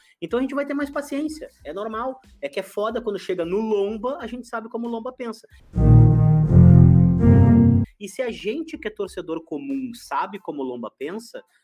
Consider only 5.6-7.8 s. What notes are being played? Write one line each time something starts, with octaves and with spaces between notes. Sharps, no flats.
A#1 A#2 D#3
D#3
F1 F2 C3 F3
G1 F2 C3 A#3